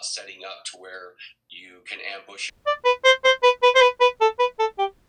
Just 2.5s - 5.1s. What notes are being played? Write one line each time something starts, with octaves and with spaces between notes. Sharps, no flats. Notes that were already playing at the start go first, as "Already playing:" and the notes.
D5
B4
C5
C5
B4
B4
C5
B4
B4
A4
B4
A4
G4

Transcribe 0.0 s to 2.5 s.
setting up to where you can ambush